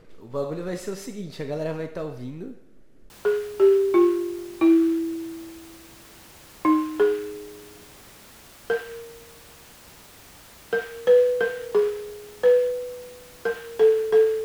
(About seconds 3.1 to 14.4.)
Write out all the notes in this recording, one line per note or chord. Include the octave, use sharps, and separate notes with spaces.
G#4
G4
F4
E4
D#4
G#4
A#4
A#4
B4
A#4
G#4
B4
A#4
A4
A4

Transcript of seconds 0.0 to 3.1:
O bagulho vai ser o seguinte, a galera vai estar tá ouvindo